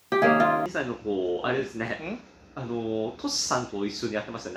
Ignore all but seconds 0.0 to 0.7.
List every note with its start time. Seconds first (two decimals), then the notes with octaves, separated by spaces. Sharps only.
0.12 G4
0.22 D#3 A#3 C#4 G#4
0.40 F4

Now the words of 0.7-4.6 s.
2歳の子、あれですね、ん？あの、トシさんと一緒にやってましたね。